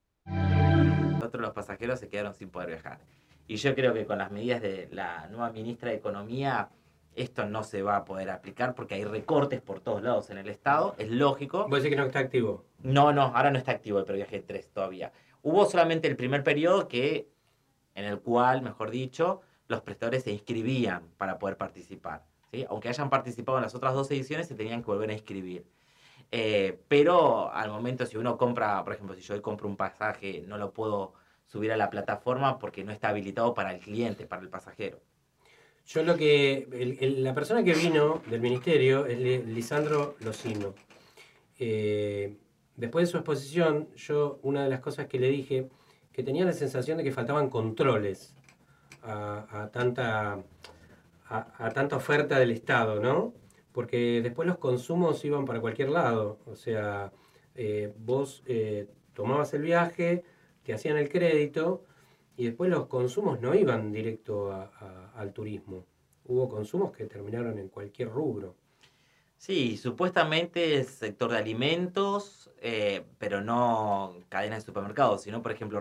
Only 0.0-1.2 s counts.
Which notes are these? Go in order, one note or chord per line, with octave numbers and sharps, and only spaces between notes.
F#2 D3 E4 G5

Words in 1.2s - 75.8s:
otro los pasajeros se quedaron sin poder viajar. Y yo creo que con las medidas de la nueva ministra de Economía, esto no se va a poder aplicar porque hay recortes por todos lados en el Estado, es lógico. ¿Vos decís que no está activo? No, no, ahora no está activo el previaje 3 todavía. Hubo solamente el primer periodo que, en el cual, mejor dicho, los prestadores se inscribían para poder participar. ¿sí? Aunque hayan participado en las otras dos ediciones, se tenían que volver a inscribir. Eh, pero al momento, si uno compra, por ejemplo, si yo hoy compro un pasaje, no lo puedo subir a la plataforma porque no está habilitado para el cliente, para el pasajero. Yo lo que. la persona que vino del ministerio es Li- Lisandro Locino. Eh, después de su exposición, yo una de las cosas que le dije, que tenía la sensación de que faltaban controles a, tanta, a tanta oferta del Estado, ¿no? Porque después los consumos iban para cualquier lado. O sea, eh, vos eh, tomabas el viaje, te hacían el crédito y después los consumos no iban directo a- a- al turismo. Hubo consumos que terminaron en cualquier rubro. Sí, supuestamente el sector de alimentos, eh, pero no cadenas de supermercados, sino, por ejemplo,